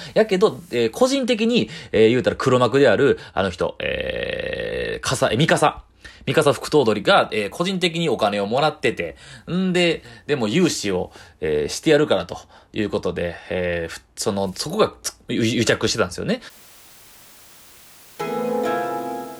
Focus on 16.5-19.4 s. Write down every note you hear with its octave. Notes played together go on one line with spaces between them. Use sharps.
E3 A3 B3 C4 G#4 A#4 G#5
C#3 E4 F4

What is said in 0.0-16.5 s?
やけど、えー個人的に、えー言うたら黒幕である、あの人、えー、かさ、え、ミカサ。ミカサ副頭取が、えー個人的にお金をもらってて、んで、でも融資を、えーしてやるからということで、えーその、そこがつ癒癒着してたんですよね。